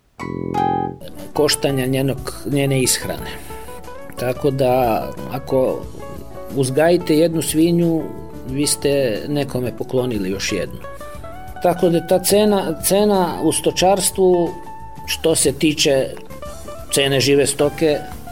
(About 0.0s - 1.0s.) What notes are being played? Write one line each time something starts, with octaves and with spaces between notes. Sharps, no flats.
F1 B5 C#6
G#4 G5